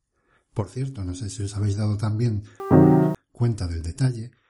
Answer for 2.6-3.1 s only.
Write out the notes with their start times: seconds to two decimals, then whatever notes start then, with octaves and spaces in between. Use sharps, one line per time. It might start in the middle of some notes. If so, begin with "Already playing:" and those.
Already playing: G4
2.71 C3 D#3 F#3